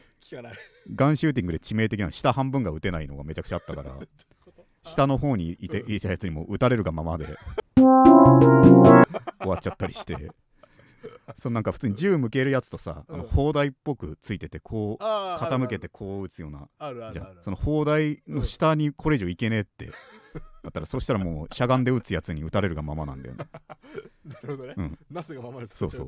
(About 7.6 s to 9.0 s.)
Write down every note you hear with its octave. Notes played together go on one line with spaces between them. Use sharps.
C4
C#4 E4 F4
C3
A#4
F#3 C4 C#4 F4
B3 E4 A#4 C#5 E5